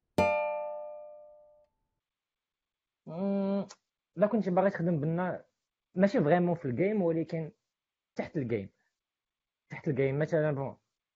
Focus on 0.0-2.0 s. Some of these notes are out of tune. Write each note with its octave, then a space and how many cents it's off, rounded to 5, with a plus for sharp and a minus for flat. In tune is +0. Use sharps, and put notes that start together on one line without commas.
D5 +30 F5 +0 A5 +0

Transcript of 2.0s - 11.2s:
مم، لا كنت باغي تخدم بنا. ماشي vraiment في ال game ولكن تحت ال game تحت ال game مثلا bon